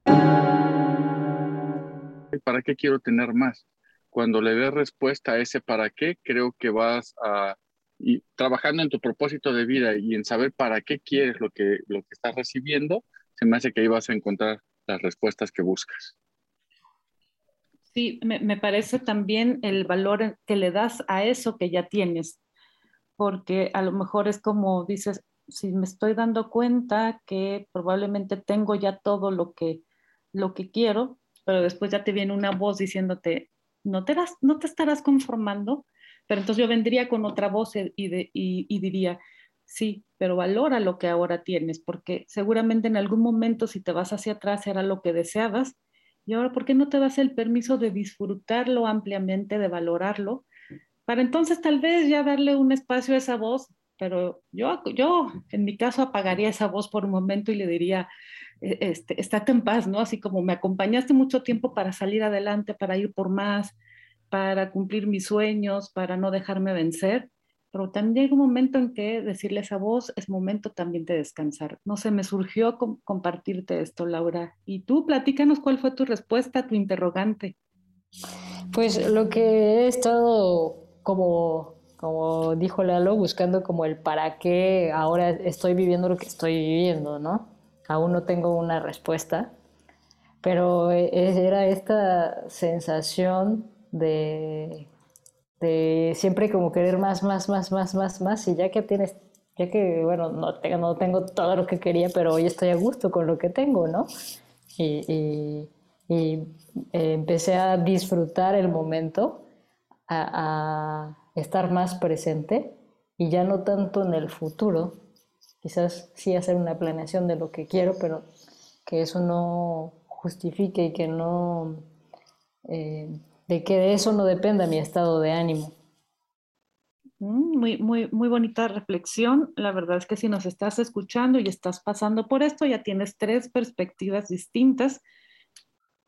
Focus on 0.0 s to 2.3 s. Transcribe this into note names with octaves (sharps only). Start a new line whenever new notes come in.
D3 D#3 G3 C#4 F#4